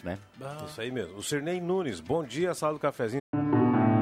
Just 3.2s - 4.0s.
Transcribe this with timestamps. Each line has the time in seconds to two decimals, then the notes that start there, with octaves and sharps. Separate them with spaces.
3.33 D3
3.53 B2
3.74 A2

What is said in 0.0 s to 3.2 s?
né? Ah, Isso aí mesmo. O Sirnei Nunes, bom dia, sala do cafezinho.